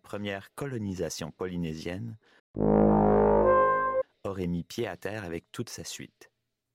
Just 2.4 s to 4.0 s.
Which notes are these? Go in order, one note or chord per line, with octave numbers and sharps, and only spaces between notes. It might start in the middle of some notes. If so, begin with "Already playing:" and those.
G#1
C5